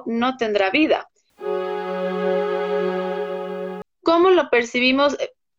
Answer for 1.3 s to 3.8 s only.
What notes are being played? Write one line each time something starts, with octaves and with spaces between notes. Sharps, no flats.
F#3 G#4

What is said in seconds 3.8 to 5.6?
¿Cómo lo percibimos? Eh,